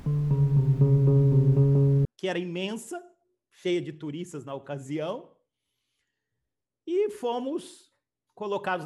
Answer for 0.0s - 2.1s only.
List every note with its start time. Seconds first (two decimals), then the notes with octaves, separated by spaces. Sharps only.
0.06 D3
0.31 C#3
0.57 C3
0.82 C#3
1.07 C#3
1.32 C3
1.57 C#3
1.75 C#3